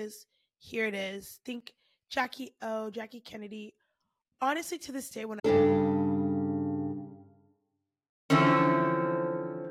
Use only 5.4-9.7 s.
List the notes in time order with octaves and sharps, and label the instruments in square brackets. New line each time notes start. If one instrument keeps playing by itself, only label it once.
[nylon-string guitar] G2 C#3 D4 A4
[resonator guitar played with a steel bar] D3 E3 F3 C4 C#4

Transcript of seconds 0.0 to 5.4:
is, here it is. Think Jackie O, Jackie Kennedy. Honestly, to this day, when